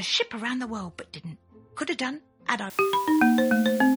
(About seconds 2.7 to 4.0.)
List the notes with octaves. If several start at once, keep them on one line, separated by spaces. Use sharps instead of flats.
G4
B5
D#4
A#3
C5
A3
C5
C4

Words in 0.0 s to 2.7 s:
ship around the world, but didn't. Could have done, had I